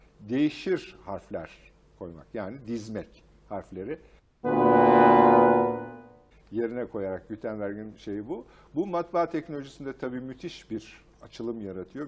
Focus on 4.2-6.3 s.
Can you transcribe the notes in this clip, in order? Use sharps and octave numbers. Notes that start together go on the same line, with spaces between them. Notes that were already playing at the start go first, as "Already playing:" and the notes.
D2 A#2 B3 B4